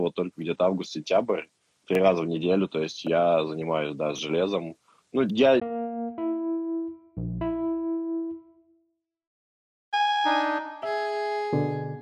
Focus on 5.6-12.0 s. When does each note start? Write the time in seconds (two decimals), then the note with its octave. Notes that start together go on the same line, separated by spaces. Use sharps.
5.61 A#3
6.18 E4
7.17 A#1
7.41 E4
9.93 G#5
10.25 D4 D#4
10.83 G#4 E5
11.53 B2 D3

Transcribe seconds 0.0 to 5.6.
вот только где-то август-сентябрь, три раза в неделю, то есть я занимаюсь, да, с железом. Ну, я